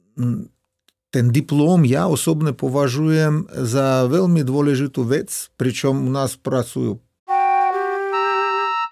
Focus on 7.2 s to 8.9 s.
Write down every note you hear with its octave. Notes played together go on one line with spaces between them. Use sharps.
F#4 G5
G4
A#5 E6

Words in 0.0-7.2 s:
ten diplom ja osobne považujem za veľmi dôležitú vec, pričom u nás pracujú